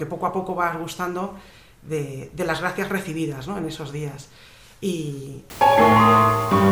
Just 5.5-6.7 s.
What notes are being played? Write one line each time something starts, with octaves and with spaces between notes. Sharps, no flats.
C#5 G#5 A5
A2 D#4 A#4 C#6 C7
C6 D#6
G2 C#6